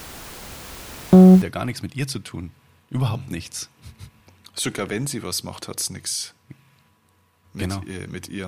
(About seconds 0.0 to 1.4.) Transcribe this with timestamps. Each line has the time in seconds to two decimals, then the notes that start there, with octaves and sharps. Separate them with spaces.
1.13 F#3